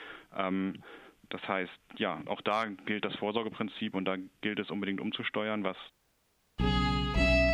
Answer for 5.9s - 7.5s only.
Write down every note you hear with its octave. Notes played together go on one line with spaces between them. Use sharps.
B1 C#3 G#4
B1 F3 C#4 E5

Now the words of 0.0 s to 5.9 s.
Ähm, das heißt, ja, auch da gilt das Vorsorgeprinzip und da gilt es unbedingt umzusteuern, was